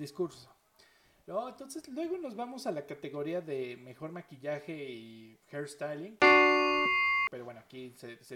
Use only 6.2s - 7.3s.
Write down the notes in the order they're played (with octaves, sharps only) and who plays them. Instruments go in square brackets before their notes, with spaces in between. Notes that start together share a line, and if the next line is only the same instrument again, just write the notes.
[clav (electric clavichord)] D4 [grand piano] F#4 [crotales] C#6 C7 F7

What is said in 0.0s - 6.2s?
discurso. No, entonces luego nos vamos a la categoría de mejor maquillaje y hairstyling,